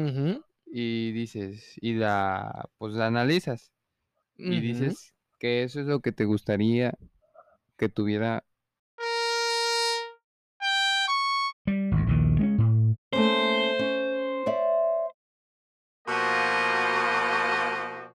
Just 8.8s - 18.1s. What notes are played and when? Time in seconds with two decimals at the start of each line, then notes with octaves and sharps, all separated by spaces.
9.01 A#4
10.62 G5
11.08 C#6
11.67 G3
11.91 G#1 D2
12.07 A#1 D#2 D#3
12.39 G#3 A#3 C#4
12.58 A2
13.13 A3 A#3 C#4 C5
13.79 C#4
14.46 C#5 D5 E5
16.07 B2 F3 A#3 F#4 G4 D#5